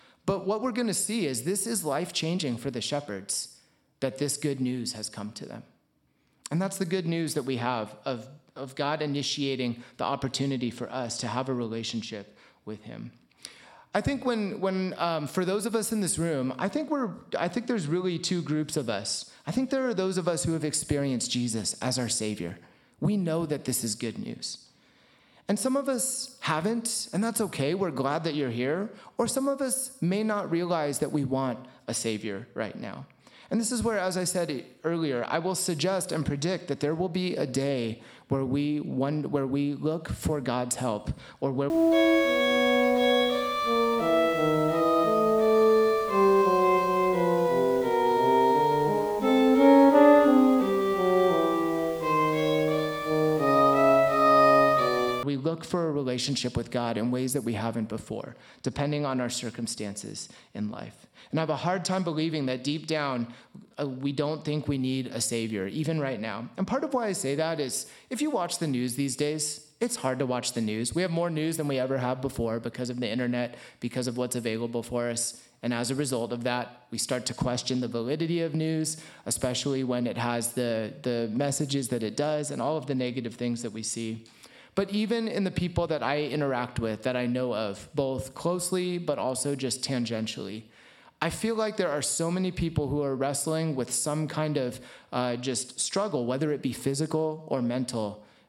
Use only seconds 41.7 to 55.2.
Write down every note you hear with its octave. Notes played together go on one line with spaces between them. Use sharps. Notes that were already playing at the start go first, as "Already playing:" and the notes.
Already playing: E4
C#5
B3
C#5
D5
A#3
E3 E5
D#3
E3 D#5
A3
D5
G3 C5
F#3
F#3
F3 B4
C3
B2 A#4
C3
D3
G#3
C4 A4
C#4 A#4
D4 G#4
C4
G3 G4
F#3
E3
D#3 C5
C#5
D5
D#3
C#3 D#5
E5
C#3 D#5
B2 D5